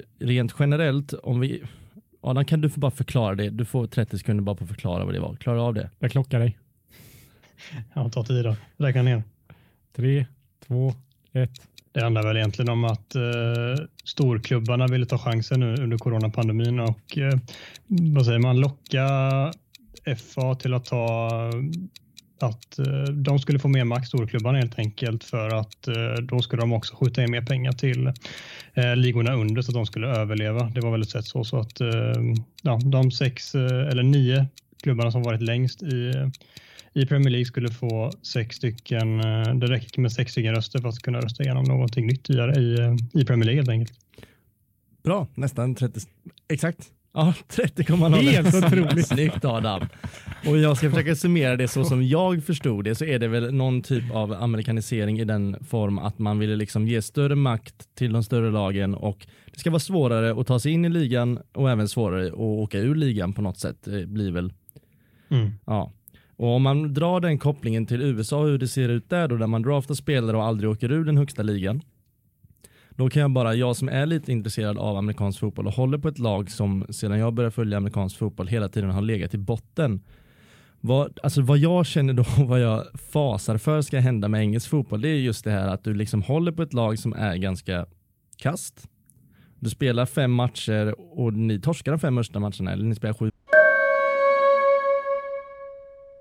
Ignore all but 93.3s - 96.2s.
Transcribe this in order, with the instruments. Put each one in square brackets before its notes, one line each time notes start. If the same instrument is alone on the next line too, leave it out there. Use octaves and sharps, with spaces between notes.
[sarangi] C#5 [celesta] D#5 G6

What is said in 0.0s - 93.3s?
rent generellt, om vi, Adam kan du få bara förklara det? Du får 30 sekunder bara på att förklara vad det var. Klarar du av det? Jag klockar dig. Ja, ta tid då. Räkna ner. Tre, två, ett. Det handlar väl egentligen om att eh, storklubbarna ville ta chansen nu under coronapandemin och eh, vad säger man, locka FA till att ta att eh, de skulle få mer makt, storklubbarna helt enkelt, för att eh, då skulle de också skjuta in mer pengar till eh, ligorna under så att de skulle överleva. Det var väl ett sätt så, så att ja, de sex eller nio klubbarna som varit längst i i Premier League skulle få sex stycken, eh, det räcker med sex stycken röster för att kunna rösta igenom någonting nytt i, i Premier League helt enkelt. Bra, nästan 30, exakt. Ja, 30,0. Helt otroligt. Snyggt Adam. Och jag ska försöka summera det så som jag förstod det så är det väl någon typ av amerikanisering i den form att man ville liksom ge större makt till de större lagen och det ska vara svårare att ta sig in i ligan och även svårare att åka ur ligan på något sätt. Det blir väl mm. ja, och om man drar den kopplingen till USA, hur det ser ut där då, där man draftar spelare och aldrig åker ur den högsta ligan. Då kan jag bara, jag som är lite intresserad av amerikansk fotboll och håller på ett lag som sedan jag började följa amerikansk fotboll hela tiden har legat i botten. Vad, alltså vad jag känner då, vad jag fasar för ska hända med engelsk fotboll, det är just det här att du liksom håller på ett lag som är ganska kast. Du spelar fem matcher och ni torskar de fem första matcherna, eller ni spelar sju